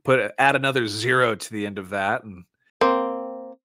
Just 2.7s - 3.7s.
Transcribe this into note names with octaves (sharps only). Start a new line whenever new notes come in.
A#3 C4